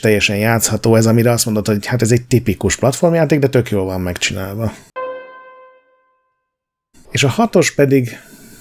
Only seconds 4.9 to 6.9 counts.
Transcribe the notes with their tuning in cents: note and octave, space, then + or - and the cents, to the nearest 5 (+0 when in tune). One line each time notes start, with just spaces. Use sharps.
C5 -25